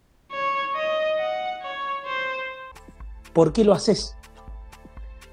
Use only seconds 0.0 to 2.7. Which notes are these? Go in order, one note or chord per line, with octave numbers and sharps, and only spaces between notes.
C#5
D#5
F#5
C#5
C5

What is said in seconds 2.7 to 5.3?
¿por qué lo haces?